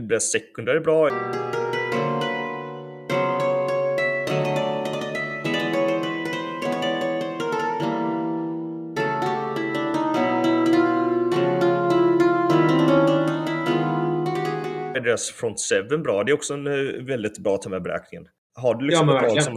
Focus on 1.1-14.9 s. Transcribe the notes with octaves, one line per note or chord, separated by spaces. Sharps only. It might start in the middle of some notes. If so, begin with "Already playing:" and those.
Already playing: B2 G3 A#3 G4
G#4
A#4
B4
D3 F#3 A#3 C5
B4
C#3 F#3 B3 C5
C#5
C#5
E5
D3 F#3 A3 D#5
D#5
D5
D#5
D5
D#5
E5
E3 G#3 B3 E5
D5
D#5
C#5
C5
B4
B4
C5
E3 G#3 B3 C#5
C#5
D5
C#5
C5
A#4
A4
A#4
E3 G3 A#3
C#3 F#3 A3 A4
F#4 G4
E4
D4
D#4
B2 F#3 B3 E4
E4
E4
F4
C#3 F3 A3 F#4
F4
E4
F4
D#3 G3 B3 E4
C4
D4
C#4
D4
D#4
E4
D#3 G#3 B3 F4
F#4
G4
G#4
F#4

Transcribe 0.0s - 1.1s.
deras secondary bra?